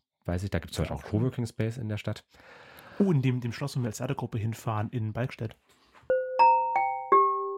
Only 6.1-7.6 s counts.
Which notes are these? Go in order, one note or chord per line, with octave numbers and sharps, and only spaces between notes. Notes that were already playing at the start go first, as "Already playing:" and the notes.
Already playing: C5
A#5
G5
G4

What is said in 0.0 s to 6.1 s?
weiß ich, da gibt es zum Beispiel auch. Coworking Space in der Stadt. Oh, in dem, dem Schloss, wo wir als Erdegruppe hinfahren, in Balkstedt.